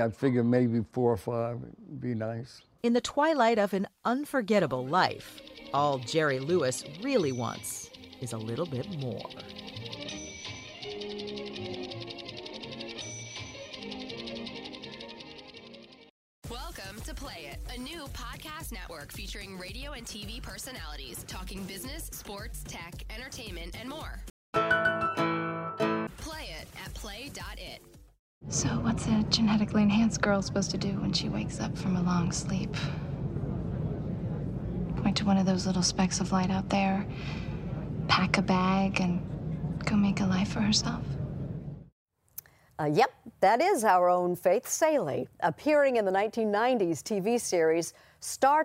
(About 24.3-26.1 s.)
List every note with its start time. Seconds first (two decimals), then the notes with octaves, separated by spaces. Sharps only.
24.54 A2 E3 A3 E6
24.71 F#6
24.85 F#6
25.01 E6
25.17 A2 E3 A3
25.80 A2 E3 A3